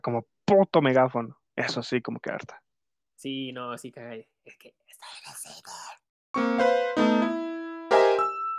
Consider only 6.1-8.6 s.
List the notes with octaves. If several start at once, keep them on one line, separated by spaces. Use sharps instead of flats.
A#3 C4 C#6
B4 C5 F5
A3 B3 D#4
E4
G4 A#4 C5 D#5 E5 G#5
E6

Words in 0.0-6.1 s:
como puto megáfono. Eso sí, como que harta. sí, no, sí caga. Es que.